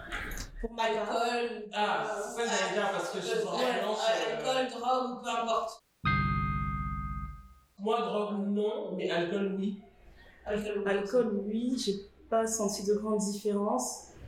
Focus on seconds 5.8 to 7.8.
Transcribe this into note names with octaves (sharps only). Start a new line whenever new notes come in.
G1 C2 D#6 G6 C7